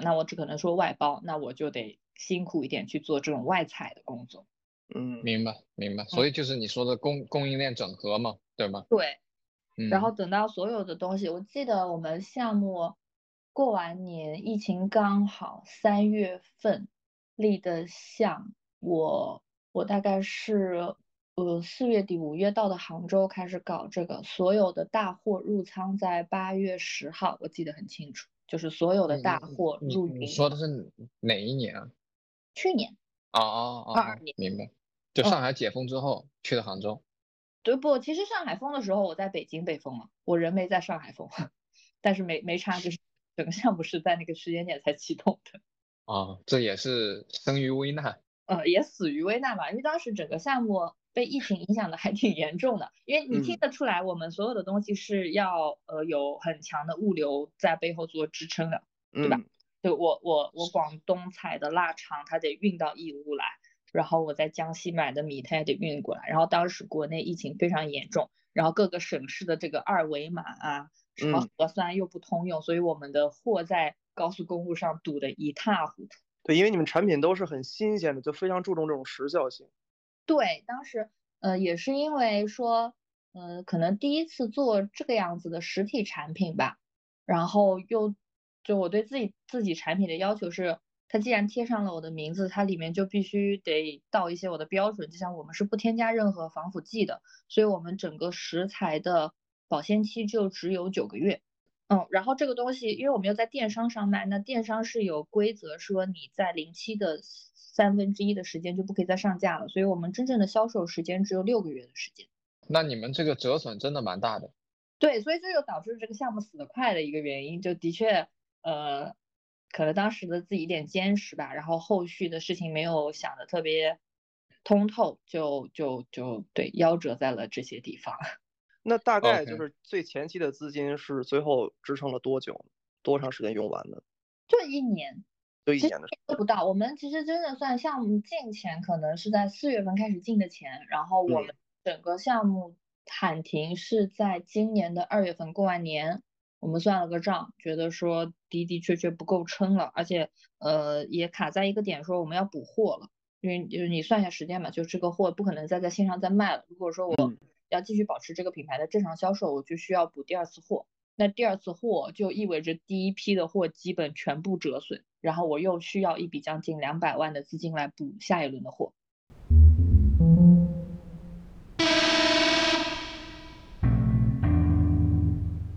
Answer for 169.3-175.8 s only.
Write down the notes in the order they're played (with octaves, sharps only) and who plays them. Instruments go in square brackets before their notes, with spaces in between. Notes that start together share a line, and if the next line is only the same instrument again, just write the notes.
[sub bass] D#2
F2
C#2
E3
F3
[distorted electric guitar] D#4 E4
[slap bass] A#1 C3 A3 C4
G#1 E2 D4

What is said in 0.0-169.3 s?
那我只可能说外包，那我就得辛苦一点去做这种外采的工作。嗯，明白明白。所以就是你说的供供应链整合嘛，对吗？对。然后等到所有的东西，我记得我们项目过完年，疫情刚好三月份立的项。我我大概是呃四月底五月到的杭州开始搞这个，所有的大货入仓在八月十号，我记得很清楚，就是所有的大货入云。你说的是哪一年啊？去年。哦哦哦，二二年。明白。就上海解封之后去的杭州。对不？其实上海封的时候我在北京被封了，我人没在上海封，但是没没差，就是整个项目是在那个时间点才启动的。啊， 这也是生于危难。呃，也死于危难吧，因为当时整个项目被疫情影响的还挺严重的。因为你听得出来，我们所有的东西是要呃有很强的物流在背后做支撑的，对吧？就我我我广东采的腊肠，它得运到义乌来，然后我在江西买的米，它也得运过来。然后当时国内疫情非常严重，然后各个省市的这个二维码啊，什么核酸又不通用，所以我们的货在高速公路上堵得一塌糊涂。对，因为你们产品都是很新鲜的，就非常注重这种时效性。对，当时呃也是因为说，呃可能第一次做这个样子的实体产品吧，然后又就我对自己自己产品的要求是，它既然贴上了我的名字，它里面就必须得到一些我的标准，就像我们是不添加任何防腐剂的，所以我们整个食材的保鲜期就只有九个月。嗯，然后这个东西，因为我们要在电商上卖，那电商是有规则说你在临期的三分之一的时间就不可以再上架了，所以我们真正的销售时间只有六个月的时间。那你们这个折损真的蛮大的。对，所以这就导致这个项目死得快的一个原因，就的确，呃，可能当时的自己一点坚持吧，然后后续的事情没有想的特别通透，就就就对，夭折在了这些地方。那大概就是最前期的资金是最后支撑了多久？多长时间用完的？就一年，就一年的都不到。我们其实真的算项目进钱，可能是在四月份开始进的钱，然后我们整个项目喊停是在今年的二月份过完年，我们算了个账，觉得说的的确确不够撑了，而且呃也卡在一个点，说我们要补货了，因为就是你算一下时间嘛，就这个货不可能再在线上再卖了。如果说我要继续保持这个品牌的正常销售，我就需要补第二次货。那第二次货就意味着第一批的货基本全部折损，然后我又需要一笔将近两百万的资金来补下一轮的货。